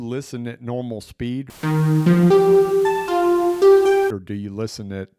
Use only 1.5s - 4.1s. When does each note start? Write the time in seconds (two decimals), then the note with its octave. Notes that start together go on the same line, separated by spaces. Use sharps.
1.63 D#3
2.06 F3
2.30 G4
2.85 A5
3.08 F4
3.62 G4
3.85 G5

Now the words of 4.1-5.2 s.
or do you listen at